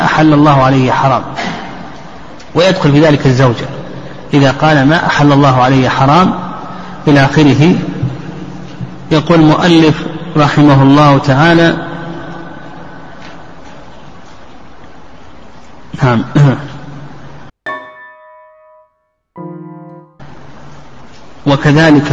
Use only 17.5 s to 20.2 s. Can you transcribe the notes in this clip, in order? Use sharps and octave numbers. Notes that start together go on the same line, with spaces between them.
D#5 B5 C#6 A6
D#3 F3 B5